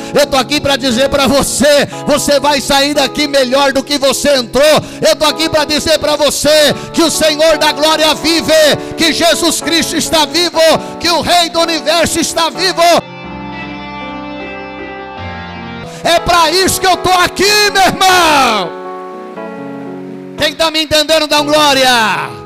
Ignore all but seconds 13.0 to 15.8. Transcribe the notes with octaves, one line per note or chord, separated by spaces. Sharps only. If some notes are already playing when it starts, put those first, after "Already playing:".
Already playing: C3 F3 C4 D4
C2
E4
D3 D4
C4
G4
G4
F2 A#3
C3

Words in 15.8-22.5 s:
É para isso que eu estou aqui, meu irmão. Quem está me entendendo, dá glória.